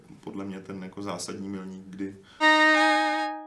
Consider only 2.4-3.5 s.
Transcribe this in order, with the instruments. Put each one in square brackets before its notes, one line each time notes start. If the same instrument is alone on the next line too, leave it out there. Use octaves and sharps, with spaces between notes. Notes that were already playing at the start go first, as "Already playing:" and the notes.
Already playing: [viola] D#4 [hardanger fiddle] A#5
[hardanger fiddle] G#5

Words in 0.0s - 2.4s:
podle mě ten jako zásadní milník, kdy